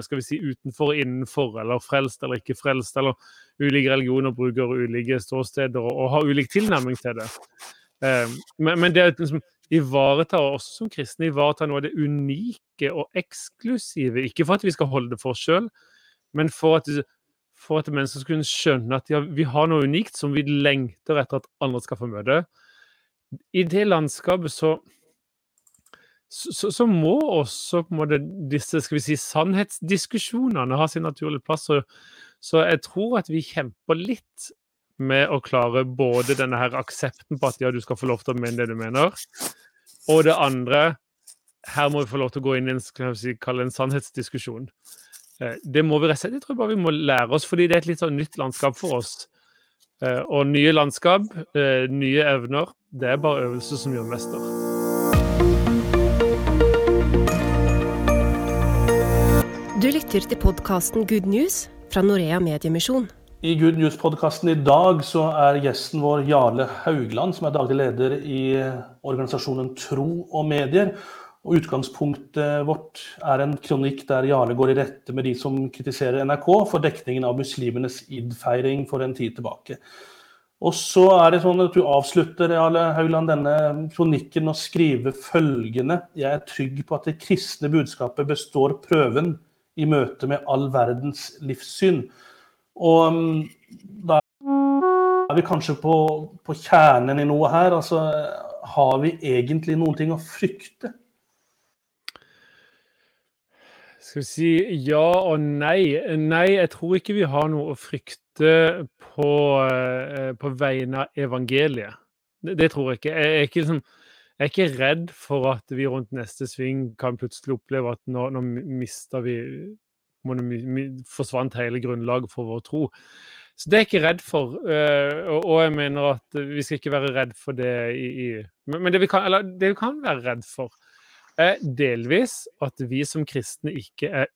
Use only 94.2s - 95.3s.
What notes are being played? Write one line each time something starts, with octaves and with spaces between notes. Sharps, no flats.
C#4
F#4